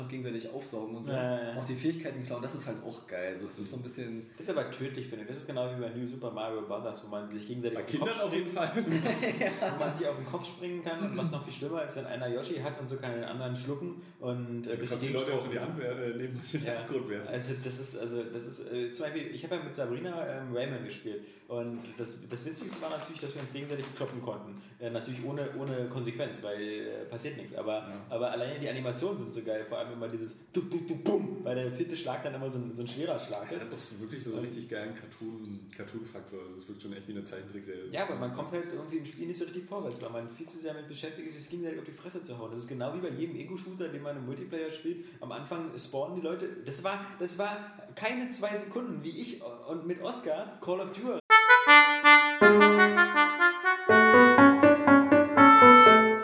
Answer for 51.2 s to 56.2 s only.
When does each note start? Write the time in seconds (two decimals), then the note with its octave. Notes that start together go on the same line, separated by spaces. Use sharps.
51.31 A4
51.49 B4
51.68 D4
52.04 D4
52.41 G#3 F4
52.60 D4
52.78 F#4
52.97 F4
53.15 D4
53.40 F4
53.65 F#4
53.89 A3 F#4
54.14 B3
54.38 C#4
54.63 D4
54.87 C#4
55.12 D4
55.37 C#4 A4
55.62 B3
55.86 A3